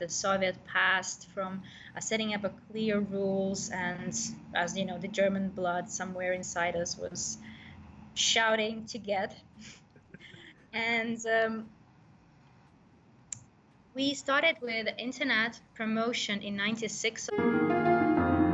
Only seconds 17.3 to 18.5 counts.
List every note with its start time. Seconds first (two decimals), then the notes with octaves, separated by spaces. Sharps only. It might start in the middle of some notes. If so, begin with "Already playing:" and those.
Already playing: G#4
17.38 A#3
17.53 D#3
17.70 F4
17.85 F4
18.01 D#3
18.17 F2
18.32 D#3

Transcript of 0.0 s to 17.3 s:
the Soviet past, from uh, setting up a clear rules, and as you know, the German blood somewhere inside us was shouting to get. and um, we started with internet promotion in 96